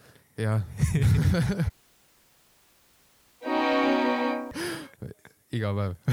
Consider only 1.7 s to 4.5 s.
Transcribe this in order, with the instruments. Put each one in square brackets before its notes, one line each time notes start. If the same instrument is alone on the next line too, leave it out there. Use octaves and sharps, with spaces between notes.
[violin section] B3 C#4 D#4 F#4 G5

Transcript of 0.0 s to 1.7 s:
jah